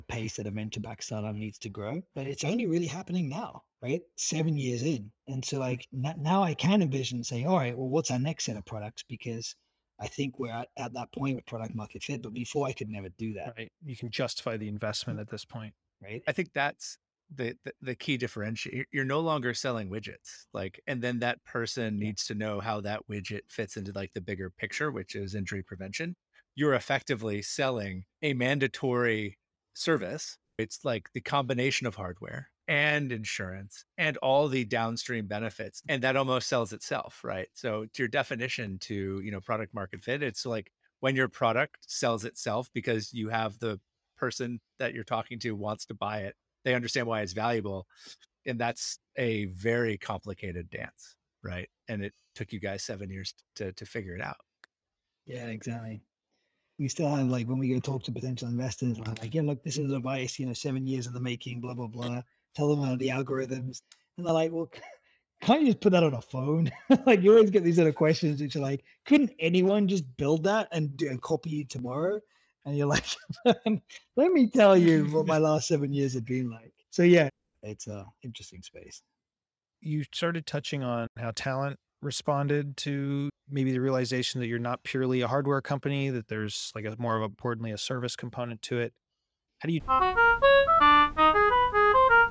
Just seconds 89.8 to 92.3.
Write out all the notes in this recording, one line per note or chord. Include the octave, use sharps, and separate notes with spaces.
C4
F#4
A#4
C#5
E5
D4
D#4
G#4
B4
G#4
C5
A#4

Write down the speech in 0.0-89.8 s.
pace that a venture back startup needs to grow, but it's only really happening now, right? Seven years in. And so, like, now I can envision saying, all right, well, what's our next set of products? Because I think we're at, at that point with product market fit, but before I could never do that. Right. You can justify the investment at this point. Right. I think that's the, the, the key differentiator. You're no longer selling widgets. Like, and then that person needs to know how that widget fits into like the bigger picture, which is injury prevention you're effectively selling a mandatory service. It's like the combination of hardware and insurance and all the downstream benefits. And that almost sells itself, right? So to your definition to, you know, product market fit, it's like when your product sells itself because you have the person that you're talking to wants to buy it. They understand why it's valuable. And that's a very complicated dance, right? And it took you guys seven years to to figure it out. Yeah, exactly. We still have like when we go talk to potential investors, we're like, yeah, look, this is advice, you know, seven years in the making, blah blah blah. Tell them about the algorithms, and they're like, well, can't you just put that on a phone? like you always get these other questions, which are like, couldn't anyone just build that and do, and copy tomorrow? And you're like, let me tell you what my last seven years have been like. So yeah, it's a interesting space. You started touching on how talent responded to maybe the realization that you're not purely a hardware company, that there's like a more of importantly a service component to it. How do you